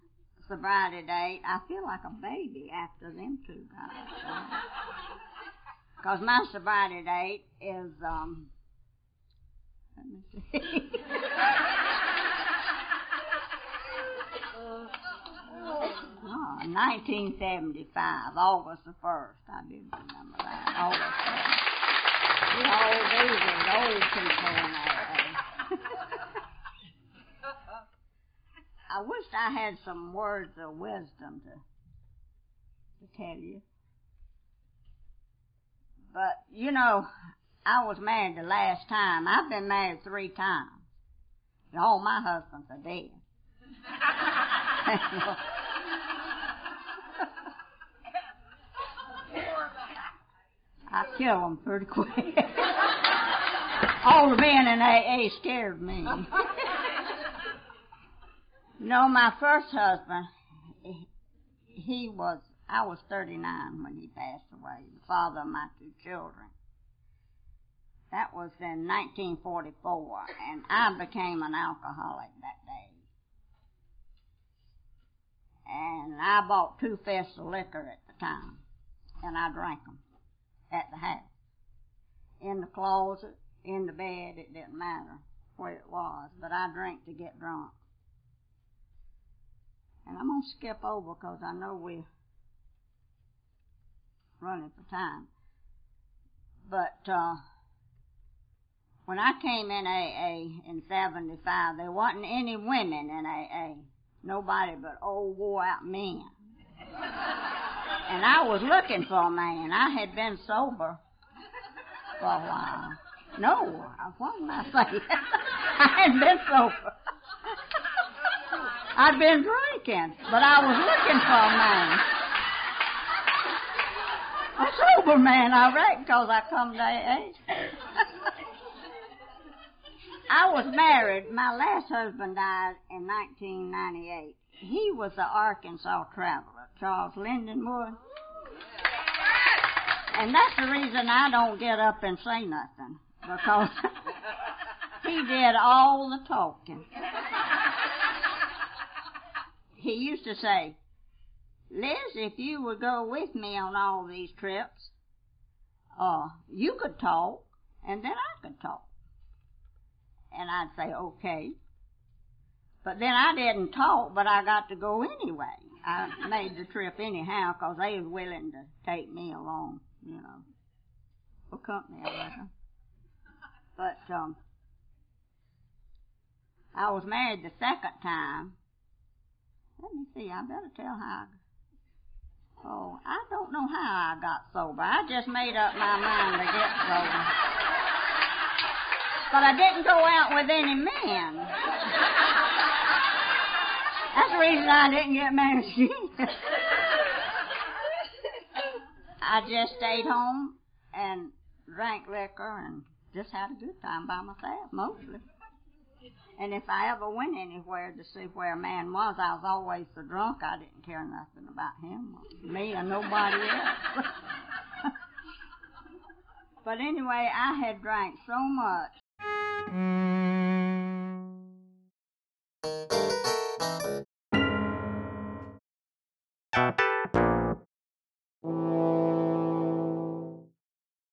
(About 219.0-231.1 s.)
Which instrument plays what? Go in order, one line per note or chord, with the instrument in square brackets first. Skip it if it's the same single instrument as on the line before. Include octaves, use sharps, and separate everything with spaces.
[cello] G#4
F#3
[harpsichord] D#3
G2 D#3 A3 A#4 F5 D6
A#4 B4
F#4 A4 A#4 D#5 E5 G5
E3 C4 D#4 D#5
C#2 D5
[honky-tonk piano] F1 G#2 C#4 F6 B6 F7
[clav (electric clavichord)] B2 E5 F#5 G5 A5
G4 A4 B4 A5
A#1 A#2 A#3 B3
[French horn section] A2 C3 E3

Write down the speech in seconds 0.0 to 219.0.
sobriety date, I feel like a baby after them two guys. Because my sobriety date is, um, let me see. Oh, 1975, August the 1st. I do remember that. August 1st. We old babies, old people in that I wish I had some words of wisdom to, to tell you. But, you know, I was married the last time. I've been married three times. And all my husbands are dead. I kill them pretty quick. All the men in AA scared me. no, my first husband, he was, I was 39 when he passed away, the father of my two children. That was in 1944, and I became an alcoholic that day. And I bought two fists of liquor at the time, and I drank them at the house. In the closet, in the bed, it didn't matter where it was, but I drank to get drunk. And I'm going to skip over because I know we're running for time. But uh, when I came in AA in 75, there wasn't any women in AA. Nobody but old wore out men. And I was looking for a man. I had been sober for a while. No, what am I saying? I hadn't been sober. I'd been drinking, but I was looking for a man. A sober man, I reckon, because I come to age. I was married. My last husband died in 1998. He was the Arkansas traveler, Charles Lindenwood. And that's the reason I don't get up and say nothing, because he did all the talking. He used to say, Liz, if you would go with me on all these trips, uh, you could talk, and then I could talk. And I'd say, okay. But then I didn't talk, but I got to go anyway. I made the trip anyhow because they was willing to take me along, you know, for company, I reckon. But um, I was married the second time. Let me see. I better tell how. I, oh, I don't know how I got sober. I just made up my mind to get sober. But I didn't go out with any men. That's the reason I didn't get married. I just stayed home and drank liquor and just had a good time by myself, mostly. And if I ever went anywhere to see where a man was, I was always so drunk I didn't care nothing about him, or me, or nobody else. but anyway, I had drank so much